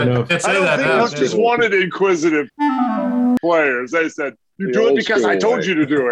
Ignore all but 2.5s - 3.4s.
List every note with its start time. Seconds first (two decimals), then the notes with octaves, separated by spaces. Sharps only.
2.60 D4
2.69 C4
2.78 B3
2.88 A3
2.97 G3 B3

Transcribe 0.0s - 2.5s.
I don't think that coaches wanted inquisitive